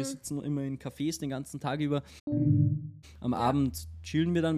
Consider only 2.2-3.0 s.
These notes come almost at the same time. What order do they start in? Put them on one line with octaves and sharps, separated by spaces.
D4 B2 D#3 D3 G#2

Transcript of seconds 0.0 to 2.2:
wir sitzen immer in Cafés den ganzen Tag über.